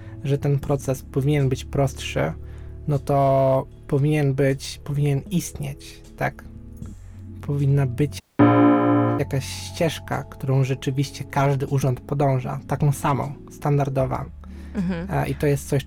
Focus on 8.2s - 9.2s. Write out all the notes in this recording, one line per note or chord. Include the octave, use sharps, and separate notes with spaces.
A#1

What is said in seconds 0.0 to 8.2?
że ten proces powinien być prostszy, no to powinien być, powinien istnieć, tak? Powinna być